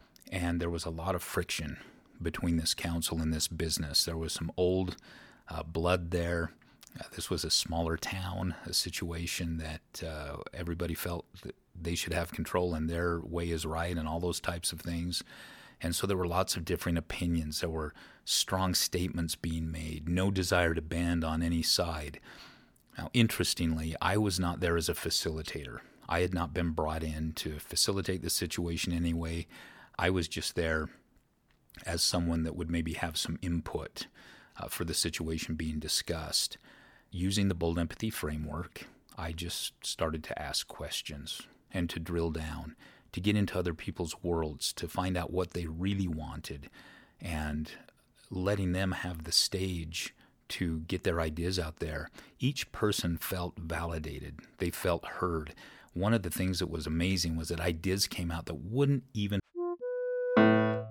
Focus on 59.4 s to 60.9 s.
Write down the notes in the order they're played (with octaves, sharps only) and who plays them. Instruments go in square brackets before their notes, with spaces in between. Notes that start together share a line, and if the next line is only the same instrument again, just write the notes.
[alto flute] F4
B4
[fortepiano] A2